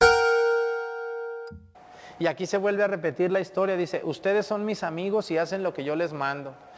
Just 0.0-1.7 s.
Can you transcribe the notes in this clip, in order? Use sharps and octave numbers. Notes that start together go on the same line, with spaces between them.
A#4 F#5 G5